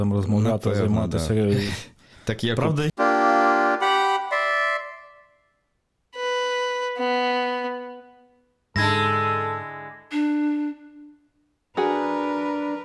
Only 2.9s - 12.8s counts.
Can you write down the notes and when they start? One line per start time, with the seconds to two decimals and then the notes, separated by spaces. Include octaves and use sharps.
2.99 A#3 D4 F4 G4
3.81 G4 F#5 B5
4.31 D5 E5 C6
6.16 B4
6.98 B3
8.76 G#2 D3 G#3 E4 A4 G#6 A#6
10.12 D4
11.77 D4 F#4 G#4 A#4 B4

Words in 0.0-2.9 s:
там розмовляти, Напевно, займатися. Да. Так я Правда, куп...